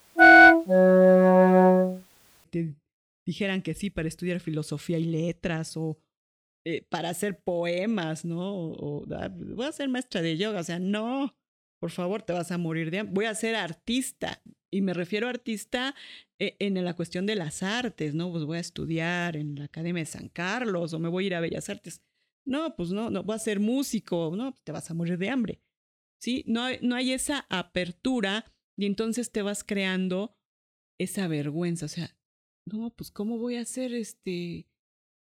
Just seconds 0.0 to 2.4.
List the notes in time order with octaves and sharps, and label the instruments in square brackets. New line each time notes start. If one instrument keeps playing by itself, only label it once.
[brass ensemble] E4 [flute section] F5 F#5 F#6
[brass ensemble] F#3 [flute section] C#5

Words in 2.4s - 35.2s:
te dijeran que sí para estudiar filosofía y letras o eh, para hacer poemas, ¿no? O, ah, voy a ser maestra de yoga, o sea, no, por favor, te vas a morir de hambre. Voy a ser artista, y me refiero a artista eh, en la cuestión de las artes, ¿no? Pues voy a estudiar en la Academia de San Carlos o me voy a ir a Bellas Artes. No, pues no, no voy a ser músico, no, pues te vas a morir de hambre. ¿Sí? No no hay esa apertura y entonces te vas creando esa vergüenza, o sea, no, pues cómo voy a ser este